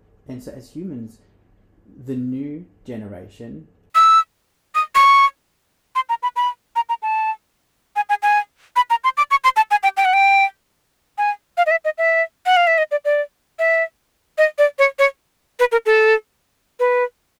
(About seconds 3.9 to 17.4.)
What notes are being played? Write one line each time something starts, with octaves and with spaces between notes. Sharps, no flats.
E6
D#6
C#6
C6
A#5
B5
B5
A#5
A#5
A5
G#5
G#5
G#5
B5
A#5
C6
D6
C#6
C6
A5
G#5
G5
G5
F#5
G5
G#5
F5
D#5
E5
D#5
E5
F#5
F5
E5
D#5
D5
D5
E5
D#5
D5
C#5
C#5
B4
A#4
A4
B4